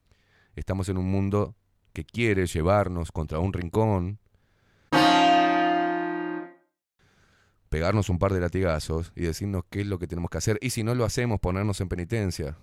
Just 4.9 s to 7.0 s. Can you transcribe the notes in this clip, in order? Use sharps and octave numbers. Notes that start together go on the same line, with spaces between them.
F3 C#4 D#4